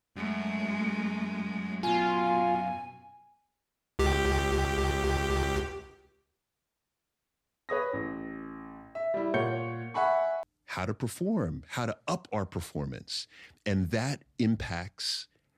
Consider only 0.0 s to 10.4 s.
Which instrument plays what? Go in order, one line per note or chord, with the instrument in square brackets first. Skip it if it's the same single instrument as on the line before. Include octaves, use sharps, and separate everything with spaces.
[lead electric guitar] F#2 [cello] G#3 A3
[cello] B2 [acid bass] F4 [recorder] G#5
[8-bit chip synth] C#2 G4
[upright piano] B4 C#5 D#6 A#6
A1
E5
G3 E4
A#2 C#5 F#5 G6 C#7
E5 F#5 G#5 B5 C#6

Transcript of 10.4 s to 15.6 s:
how to perform, how to up our performance. And that impacts